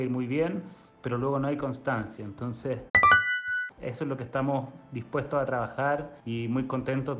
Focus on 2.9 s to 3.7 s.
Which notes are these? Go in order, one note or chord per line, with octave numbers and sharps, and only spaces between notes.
B6
D6
F#6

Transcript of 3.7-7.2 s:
eso es lo que estamos dispuestos a trabajar y muy contentos